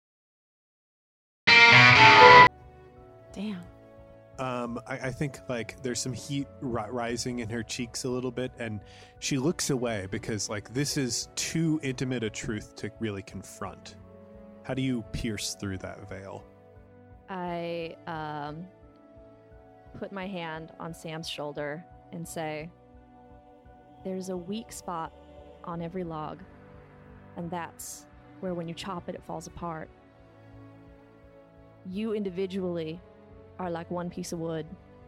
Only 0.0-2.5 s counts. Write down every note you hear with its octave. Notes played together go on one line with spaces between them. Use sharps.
A#3
B2
C#3 E3 A5
B4